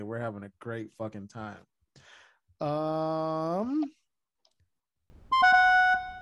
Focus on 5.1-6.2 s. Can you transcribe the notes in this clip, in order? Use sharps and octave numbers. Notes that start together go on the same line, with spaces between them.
C6
F#5
F#5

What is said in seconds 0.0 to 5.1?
We're having a great fucking time. Um